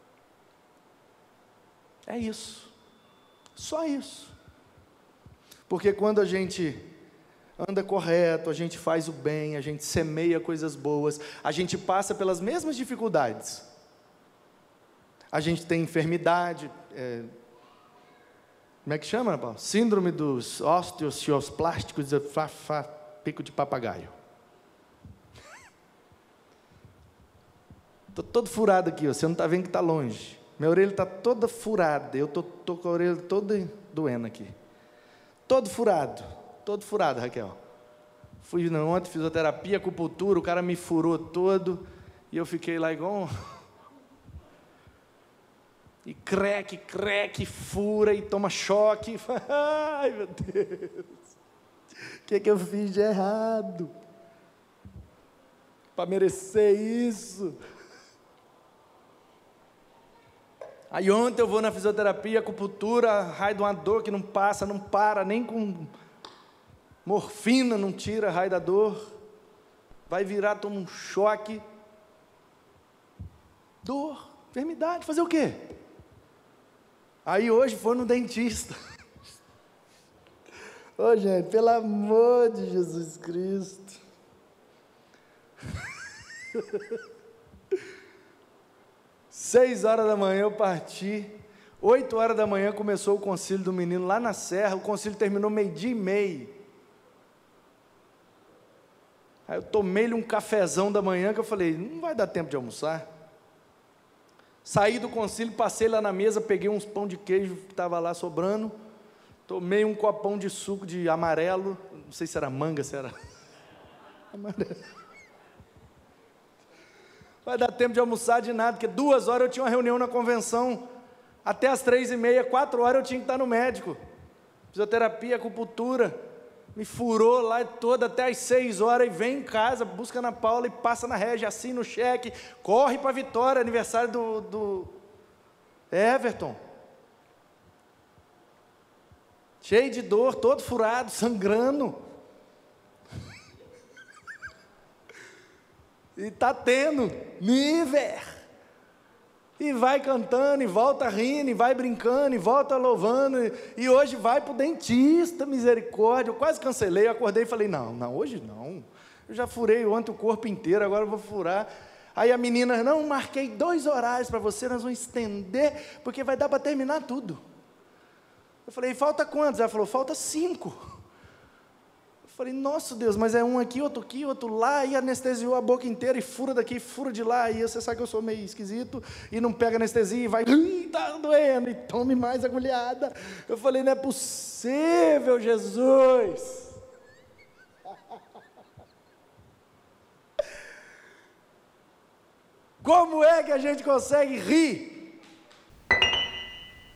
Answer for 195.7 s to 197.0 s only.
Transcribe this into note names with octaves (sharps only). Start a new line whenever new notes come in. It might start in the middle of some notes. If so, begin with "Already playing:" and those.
B6
F7
F#7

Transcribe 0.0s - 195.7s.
É isso. Só isso. Porque quando a gente anda correto, a gente faz o bem, a gente semeia coisas boas, a gente passa pelas mesmas dificuldades. A gente tem enfermidade, é, como é que chama? Síndrome dos osteocioplásticos de pico de papagaio. Estou todo furado aqui, você não está vendo que está longe. Minha orelha está toda furada, eu estou com a orelha toda doendo aqui. Todo furado, todo furado, Raquel. Fui ontem, fisioterapia, acupuntura, o cara me furou todo, e eu fiquei lá igual E creque, creque, fura e toma choque. Ai, meu Deus. O que, é que eu fiz de errado? Para merecer isso? Aí ontem eu vou na fisioterapia, acupuntura, raio de uma dor que não passa, não para, nem com morfina não tira raio da dor. vai virar, toma um choque. Dor, enfermidade, fazer o quê? Aí hoje foi no dentista. Ô oh, gente, pelo amor de Jesus Cristo. Seis horas da manhã eu parti. Oito horas da manhã começou o concílio do menino lá na serra. O concílio terminou meio-dia e meio. Aí eu tomei-lhe um cafezão da manhã que eu falei, não vai dar tempo de almoçar. Saí do concílio, passei lá na mesa, peguei uns pão de queijo que estava lá sobrando, tomei um copão de suco de amarelo, não sei se era manga, se era amarelo. Vai dar tempo de almoçar de nada, porque duas horas eu tinha uma reunião na convenção, até as três e meia, quatro horas eu tinha que estar no médico. Fisioterapia, acupuntura me furou lá toda até as seis horas e vem em casa, busca na Paula e passa na régua, assina o cheque, corre para a Vitória, aniversário do, do Everton. Cheio de dor, todo furado, sangrando. E tá tendo, nível. E vai cantando, e volta rindo, e vai brincando, e volta louvando, e, e hoje vai para o dentista, misericórdia. Eu quase cancelei, acordei e falei: não, não, hoje não. Eu já furei ontem o corpo inteiro, agora eu vou furar. Aí a menina, não, marquei dois horários para você, nós vamos estender, porque vai dar para terminar tudo. Eu falei, falta quantos? Ela falou, falta cinco. Falei, nossa Deus, mas é um aqui, outro aqui, outro lá, e anestesiou a boca inteira, e fura daqui, fura de lá, e você sabe que eu sou meio esquisito, e não pega anestesia, e vai, está doendo, e tome mais agulhada. Eu falei, não é possível, Jesus. Como é que a gente consegue rir